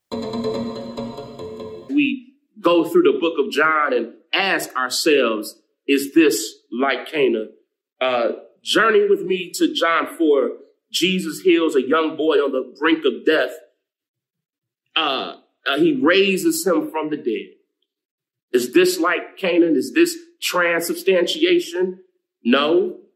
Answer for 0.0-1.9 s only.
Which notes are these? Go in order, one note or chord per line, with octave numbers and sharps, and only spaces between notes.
F2 A#3 C#4
A3 C4
F2 A#3
A3 C4
F2 A#3 C#4
F#3
C#3 A#3 C#4
C#3
F2
F2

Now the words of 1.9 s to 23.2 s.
we go through the book of John and ask ourselves, is this like Cana? Uh, journey with me to John 4. Jesus heals a young boy on the brink of death. Uh, uh, he raises him from the dead. Is this like Canaan? Is this transubstantiation? No,